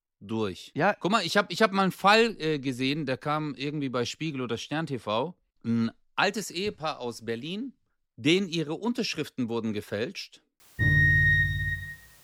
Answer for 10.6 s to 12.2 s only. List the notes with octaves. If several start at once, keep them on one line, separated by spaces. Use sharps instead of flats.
A1 F#2 D3 A#6